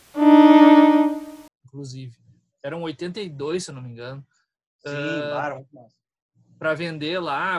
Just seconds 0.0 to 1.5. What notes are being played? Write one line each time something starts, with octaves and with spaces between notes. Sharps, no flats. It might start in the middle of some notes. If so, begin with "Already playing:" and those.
D4 D#4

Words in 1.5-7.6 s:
inclusive. Era um 82, se eu não me engano. Sim, uh, claro, para vender lá.